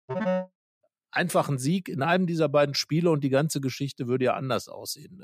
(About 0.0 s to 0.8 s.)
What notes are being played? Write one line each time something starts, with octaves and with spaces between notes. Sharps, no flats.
C3
F#3
A3
F#3